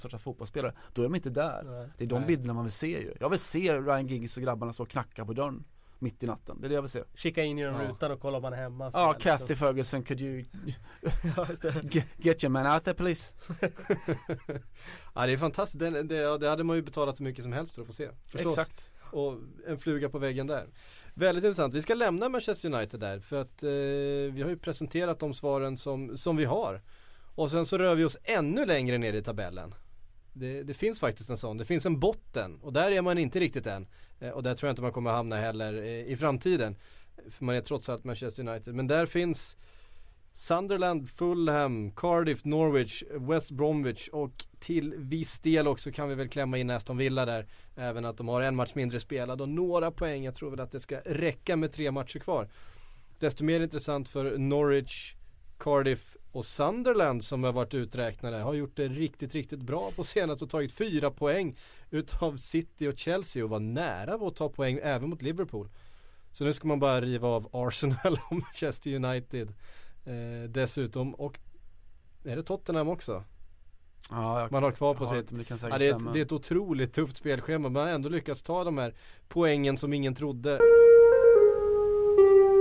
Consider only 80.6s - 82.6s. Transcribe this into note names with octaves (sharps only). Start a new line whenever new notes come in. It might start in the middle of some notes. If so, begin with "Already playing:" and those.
Already playing: A#4
C5
A#4
G#4
G4